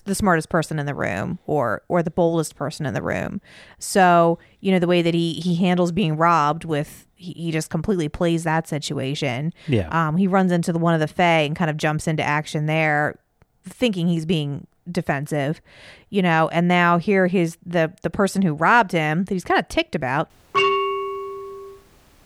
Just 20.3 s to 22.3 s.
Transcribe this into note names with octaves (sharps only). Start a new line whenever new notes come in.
G4 C#6 C#7 E7 F7